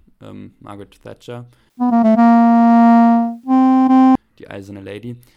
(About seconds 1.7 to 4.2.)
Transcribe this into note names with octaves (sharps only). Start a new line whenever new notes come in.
B3
A#3
A3
A#3
C4
C4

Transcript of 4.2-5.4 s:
die Eiserne Lady,